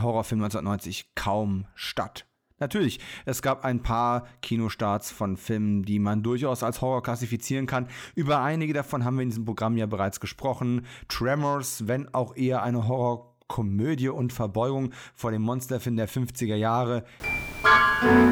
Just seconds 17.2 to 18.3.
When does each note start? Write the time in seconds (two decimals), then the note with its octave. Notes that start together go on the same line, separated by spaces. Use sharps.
17.24 D7
17.64 C6 D6 F6 F#6 G#6 C#7
18.02 F#2 A3 B3